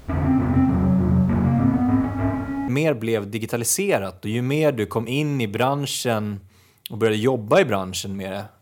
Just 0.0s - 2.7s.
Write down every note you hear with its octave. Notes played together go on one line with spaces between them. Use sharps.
F2 D3 C#4
C4
F2 C3 B3
C4
F2 C3 F#3
F2 C3
F2 C3 A#3
A#3
G#2 C4
B3
G#2 C4
C#4
G#2 C#4
C#4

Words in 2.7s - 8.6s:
mer blev digitaliserat och ju mer du kom in i branschen och började jobba i branschen med det,